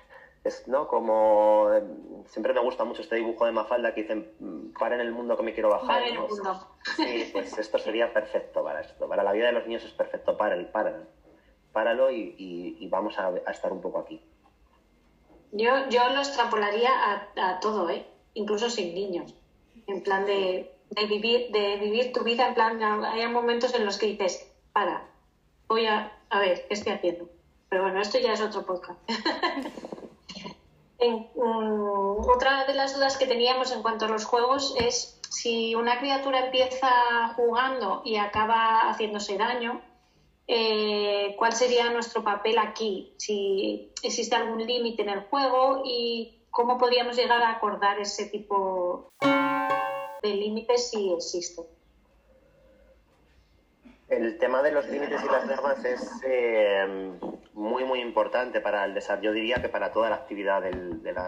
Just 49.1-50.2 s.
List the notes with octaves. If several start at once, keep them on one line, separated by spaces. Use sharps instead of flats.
C#4 C#5 G5 A5 C6
C#5